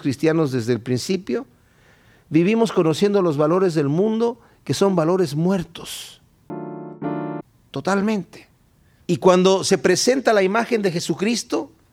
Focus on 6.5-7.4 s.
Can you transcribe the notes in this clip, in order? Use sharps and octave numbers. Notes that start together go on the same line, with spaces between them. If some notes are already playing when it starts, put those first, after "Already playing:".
Already playing: D#3 F#3 A3 D4 F4
D#3 F#3 A3 D4 F4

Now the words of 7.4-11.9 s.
totalmente. Y cuando se presenta la imagen de Jesucristo,